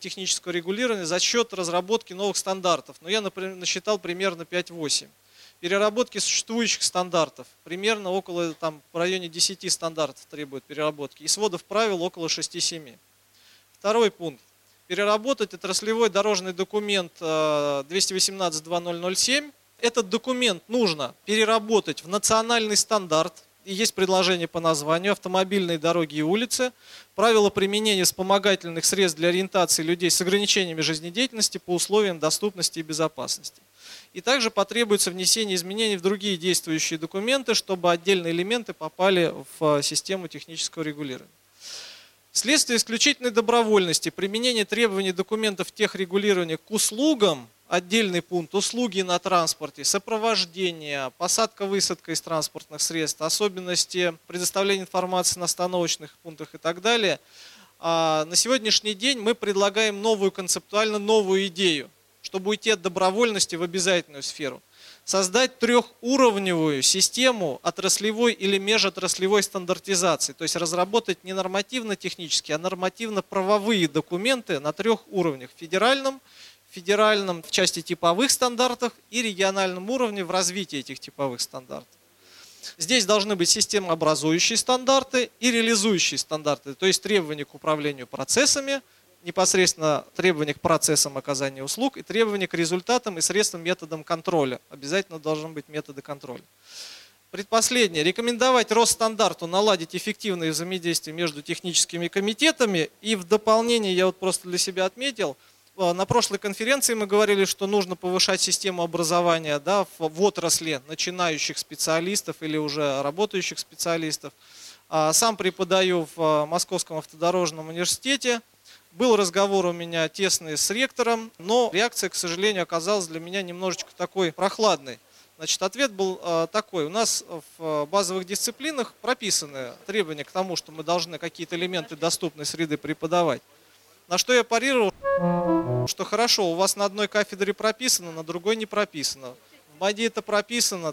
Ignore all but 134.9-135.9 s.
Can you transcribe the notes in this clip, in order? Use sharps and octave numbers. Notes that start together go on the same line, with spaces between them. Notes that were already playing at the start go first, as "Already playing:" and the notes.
C#5
F3
E4
B2